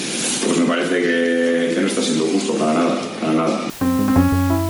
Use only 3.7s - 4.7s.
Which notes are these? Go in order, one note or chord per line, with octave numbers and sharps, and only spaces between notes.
F#2 C4
G#2
C4
F#2 C#4
F#2
E4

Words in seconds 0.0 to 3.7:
pues me parece que, que, no está siendo justo para nada para nada.